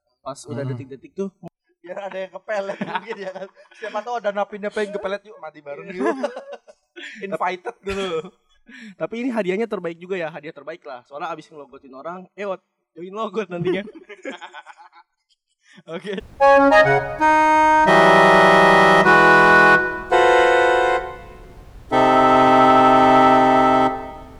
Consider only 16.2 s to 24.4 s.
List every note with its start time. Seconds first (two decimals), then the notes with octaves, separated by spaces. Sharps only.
16.41 C#5 G#5
16.57 C#4
16.71 D#5 G#5 A#5
16.85 C#3 F#5
17.20 D#4
17.86 E3 F#3 G3 D#5 E5
19.04 E3 G#3 F#4 B4
20.11 F4 F#4 A4 B4 C5 F#5
21.92 C3 C4 D#4 A4 E5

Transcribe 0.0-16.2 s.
Pas udah Hmm. detik-detik tuh Biar ada yang kepelet mungkin ya kan. Siapa tahu ada napi-napi yang kepelet yuk mati bareng yuk. Invited gitu. Tapi ini hadiahnya terbaik juga ya, hadiah terbaik lah. Soalnya abis ngelogotin orang, eh join logot nantinya. Oke,